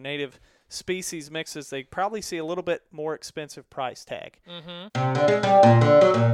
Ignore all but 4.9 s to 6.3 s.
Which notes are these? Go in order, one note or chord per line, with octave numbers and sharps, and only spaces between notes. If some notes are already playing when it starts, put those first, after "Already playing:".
C3
D3
G#3
G3
A#2
D3
F#3
A#2